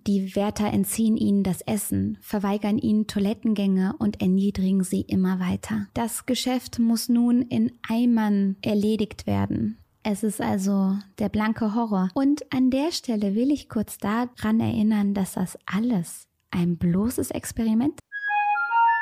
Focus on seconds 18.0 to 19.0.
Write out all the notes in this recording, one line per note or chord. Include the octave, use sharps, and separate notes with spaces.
G#6
G#5
G#5
F6
A#5
A6